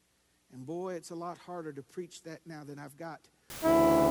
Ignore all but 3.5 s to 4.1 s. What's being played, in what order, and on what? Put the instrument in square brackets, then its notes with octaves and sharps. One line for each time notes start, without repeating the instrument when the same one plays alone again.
[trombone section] D2 C#3 E3 E4